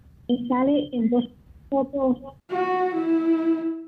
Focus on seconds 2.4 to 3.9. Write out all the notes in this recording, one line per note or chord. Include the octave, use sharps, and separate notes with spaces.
F#4
E4